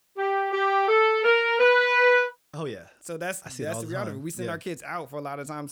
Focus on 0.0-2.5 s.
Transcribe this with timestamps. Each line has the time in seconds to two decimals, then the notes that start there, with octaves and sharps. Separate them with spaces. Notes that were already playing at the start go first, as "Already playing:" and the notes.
0.17 G4
0.52 G4
0.88 A4
1.24 A#4
1.59 B4